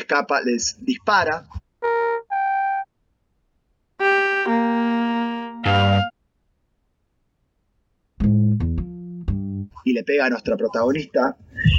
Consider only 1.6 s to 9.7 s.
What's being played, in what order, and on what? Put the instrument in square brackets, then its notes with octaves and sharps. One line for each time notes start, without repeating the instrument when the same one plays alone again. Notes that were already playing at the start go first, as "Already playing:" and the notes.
[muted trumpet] A#4
G5
[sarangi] G4
A#3
[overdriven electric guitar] G2 [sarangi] F5
[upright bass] A2 G#3
E2
F3
G2